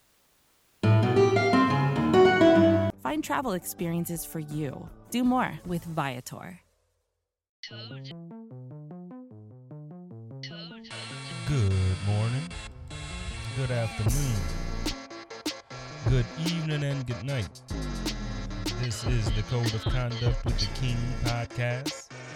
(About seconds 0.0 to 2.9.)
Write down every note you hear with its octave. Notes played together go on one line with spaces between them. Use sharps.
A2
B2
G4
F5
C4
C#3
D#2
F#4
F#5
E4
G2